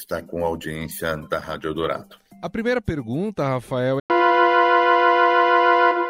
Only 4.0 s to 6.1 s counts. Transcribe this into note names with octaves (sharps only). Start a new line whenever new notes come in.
F4 B4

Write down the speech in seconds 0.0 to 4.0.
estar com a audiência da Rádio Eldorado. A primeira pergunta, Rafael,